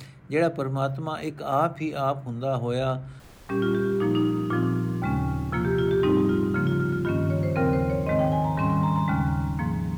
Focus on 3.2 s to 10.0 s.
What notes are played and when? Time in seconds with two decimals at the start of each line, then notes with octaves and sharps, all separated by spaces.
3.49 A#2 G3 C#4 G4
3.62 F4
3.75 G4
4.00 A#2 F3 A#3 D#4
4.15 D#4
4.50 A#2 F3 C4 F4
5.02 D#2 C#3 G#3 C#4
5.52 C3 F3 A#3 F4
5.65 G4
5.79 F4
5.91 G4
6.03 G#2 G3 C4 D#4
6.29 F4
6.54 C#3 F3 A#3
6.67 F4
6.80 F4
6.93 F4
7.05 G2 D#3 A#3 C#4 F4
7.30 C#5
7.43 C5
7.56 D#2 C#3 F3 C4 A#4
7.73 C5
7.90 C#5
8.07 G#2 D#3 G#3 C4 D#5
8.19 G5
8.32 G#5
8.44 A#5
8.57 G#2 D#3 G3 C#4 C6
8.70 C6
8.83 A#5
8.96 A#5
9.08 D#2 C#3 G#3 C#4
9.59 G#2 F3 A#3